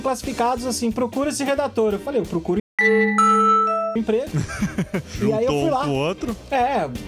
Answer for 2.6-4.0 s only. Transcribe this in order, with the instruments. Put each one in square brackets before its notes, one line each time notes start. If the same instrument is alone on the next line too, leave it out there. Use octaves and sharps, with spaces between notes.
[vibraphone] G#3 A4 [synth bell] B6
[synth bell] E6
[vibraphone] E5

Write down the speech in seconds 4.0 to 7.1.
emprego. e aí eu Juntou fui um lá. com o outro, É,